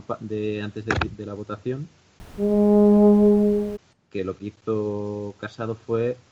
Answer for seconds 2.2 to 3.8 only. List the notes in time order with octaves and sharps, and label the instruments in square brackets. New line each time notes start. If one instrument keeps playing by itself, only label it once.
[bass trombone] G#3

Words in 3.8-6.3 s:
que lo que hizo Casado fue